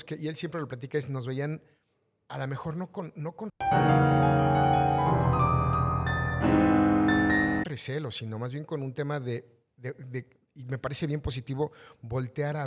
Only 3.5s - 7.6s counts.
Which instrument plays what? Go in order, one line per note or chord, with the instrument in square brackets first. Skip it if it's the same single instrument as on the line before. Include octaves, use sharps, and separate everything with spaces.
[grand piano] G5
E2 C#3 F#3 A#3 D#4 F#5
F5
G5
G#5
G5
F#5
G5
G#5
B5
E1 E2 C3 C6
D#6
D6
D#6
A6
G#2 E3 G#3 C4 D#4
A6
A#6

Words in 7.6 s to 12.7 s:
recelo, sino más bien con un tema de, y me parece bien positivo, voltear a